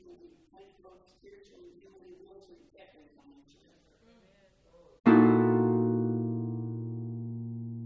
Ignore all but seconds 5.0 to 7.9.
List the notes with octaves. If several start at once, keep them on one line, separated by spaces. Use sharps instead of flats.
A#2 A#3 D#4 E4 F#4 A4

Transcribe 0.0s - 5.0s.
will be bankrupt spiritually, mentally, emotionally, definitely financially.